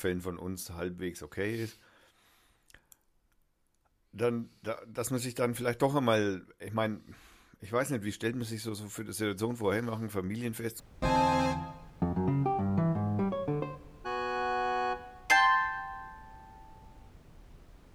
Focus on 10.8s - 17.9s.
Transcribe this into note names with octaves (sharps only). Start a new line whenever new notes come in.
E2 D3 C4 C5 D#5 F5 G#5 A5
F2
F#2
C#3
G4
G2
E3
G#2
G3
C#5
D3
C5
B3 F#4 G#5 F#6
G5 A5 C6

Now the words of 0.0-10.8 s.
Fällen von uns halbwegs okay ist, dann, da, dass man sich dann vielleicht doch einmal, ich meine, ich weiß nicht, wie stellt man sich so, so für die Situation vor, hey, wir machen Familienfest